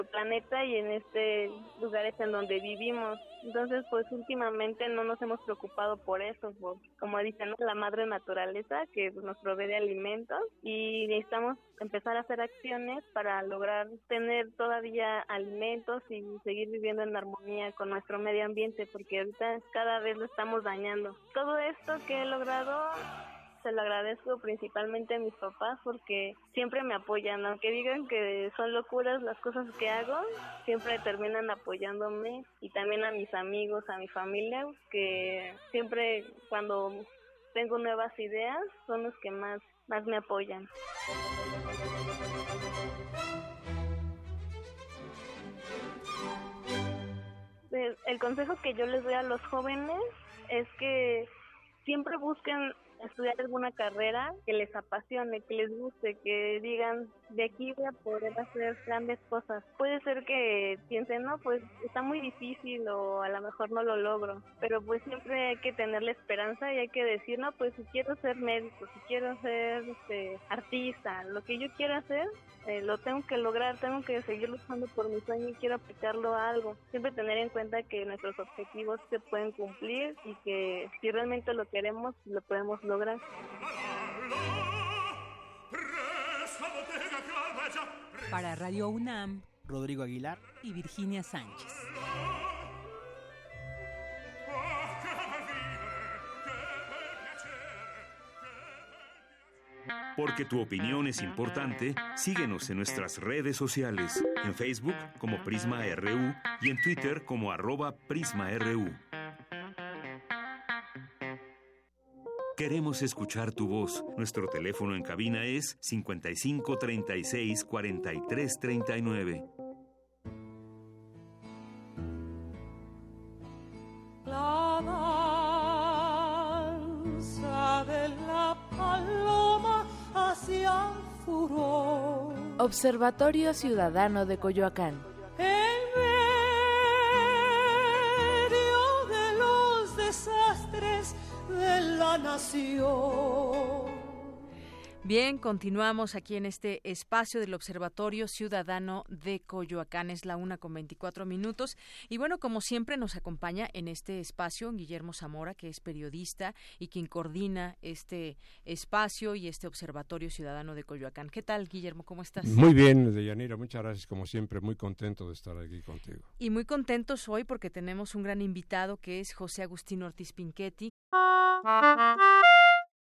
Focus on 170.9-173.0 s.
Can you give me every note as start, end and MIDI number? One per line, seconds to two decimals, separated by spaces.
171.13 171.55 66
171.66 171.77 57
171.81 171.91 62
171.97 172.11 58
172.18 172.38 67
172.43 172.77 77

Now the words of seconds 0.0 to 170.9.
planeta y en este lugar es en donde vivimos. Entonces pues últimamente no nos hemos preocupado por eso, como dicen, la madre naturaleza que nos provee alimentos y necesitamos empezar a hacer acciones para lograr tener todavía alimentos y seguir viviendo en armonía con nuestro medio ambiente porque ahorita cada vez lo estamos dañando. Todo esto que he logrado se lo agradezco principalmente a mis papás porque siempre me apoyan, aunque digan que son locuras las cosas que hago, siempre terminan apoyándome y también a mis amigos, a mi familia, que siempre cuando tengo nuevas ideas son los que más, más me apoyan. El consejo que yo les doy a los jóvenes es que siempre busquen estudiar alguna carrera que les apasione, que les guste, que digan, de aquí voy a poder hacer grandes cosas. Puede ser que piensen, no, pues está muy difícil o a lo mejor no lo logro, pero pues siempre hay que tener la esperanza y hay que decir, no, pues si quiero ser médico, si quiero ser este, artista, lo que yo quiero hacer, eh, lo tengo que lograr, tengo que seguir luchando por mi sueño y quiero aplicarlo a algo. Siempre tener en cuenta que nuestros objetivos se pueden cumplir y que si realmente lo queremos, lo podemos lograr. Para Radio UNAM, Rodrigo Aguilar y Virginia Sánchez. Porque tu opinión es importante, síguenos en nuestras redes sociales, en Facebook como Prisma RU y en Twitter como arroba PrismaRU. Queremos escuchar tu voz. Nuestro teléfono en cabina es 55 36 43 39. La danza de la paloma hacia el furor. Observatorio Ciudadano de Coyoacán. La nación. Bien, continuamos aquí en este espacio del Observatorio Ciudadano de Coyoacán. Es la una con 24 minutos. Y bueno, como siempre, nos acompaña en este espacio Guillermo Zamora, que es periodista y quien coordina este espacio y este Observatorio Ciudadano de Coyoacán. ¿Qué tal, Guillermo? ¿Cómo estás? Muy bien, Deyanira. Muchas gracias, como siempre. Muy contento de estar aquí contigo. Y muy contentos hoy porque tenemos un gran invitado que es José Agustín Ortiz Pinchetti,